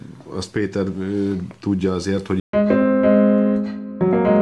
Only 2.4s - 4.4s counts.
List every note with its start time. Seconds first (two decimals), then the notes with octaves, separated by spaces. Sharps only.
2.53 G#3
2.70 C4
3.03 G#3
4.01 F#3
4.13 A#3
4.25 G#3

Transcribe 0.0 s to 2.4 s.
azt Péter ö, tudja azért, hogy